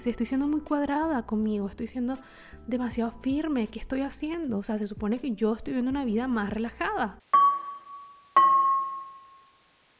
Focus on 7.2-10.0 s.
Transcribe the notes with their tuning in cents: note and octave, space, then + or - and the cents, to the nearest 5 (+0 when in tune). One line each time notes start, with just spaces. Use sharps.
C#6 +30
C#6 -40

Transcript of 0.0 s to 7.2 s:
Estoy siendo muy cuadrada conmigo. Estoy siendo demasiado firme. ¿Qué estoy haciendo? O sea, se supone que yo estoy viviendo una vida más relajada.